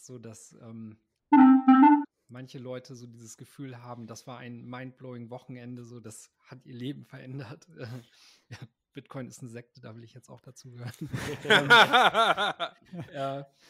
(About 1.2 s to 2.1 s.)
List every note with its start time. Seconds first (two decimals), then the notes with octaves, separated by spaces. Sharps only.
1.32 D4
1.37 C4
1.68 C4
1.82 D4